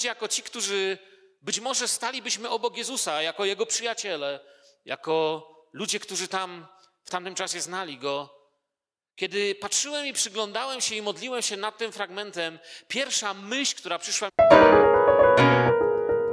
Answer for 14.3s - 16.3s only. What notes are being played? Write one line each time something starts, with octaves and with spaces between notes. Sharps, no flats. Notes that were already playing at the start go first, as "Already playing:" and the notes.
E5
G3 A#3 D#4 G4 B4 C#5
A#4
G#4
A#4
B4
C#5
C#5
B4
B2 A#3 C#4
B4
A#4
G#4
A#4